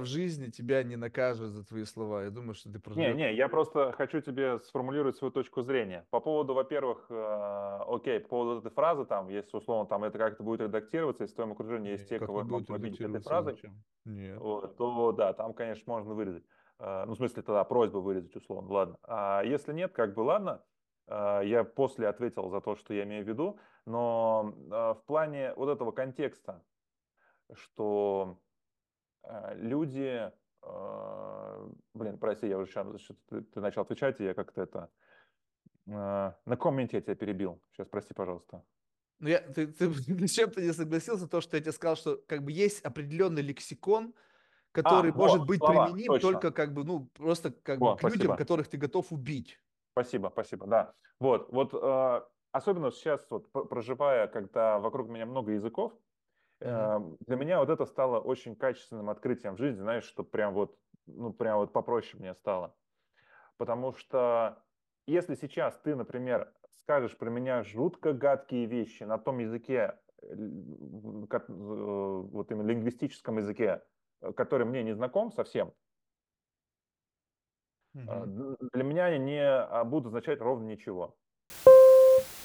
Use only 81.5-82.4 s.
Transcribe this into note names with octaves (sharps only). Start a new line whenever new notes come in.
C5